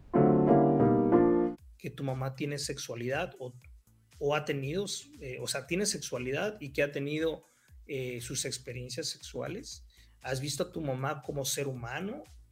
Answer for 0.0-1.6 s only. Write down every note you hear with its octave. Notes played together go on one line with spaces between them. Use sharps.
D3 F#3 A3 C4 F4
D3 G3 A#3 C#4 E4
B2 G3 A#3 D#4
F3 A#3 D4 F4